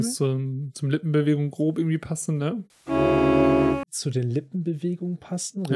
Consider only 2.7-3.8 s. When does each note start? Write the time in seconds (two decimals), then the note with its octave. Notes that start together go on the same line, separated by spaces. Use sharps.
2.89 D2 C#3 C#4 E4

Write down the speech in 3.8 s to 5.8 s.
Zu den Lippenbewegungen passen, ja.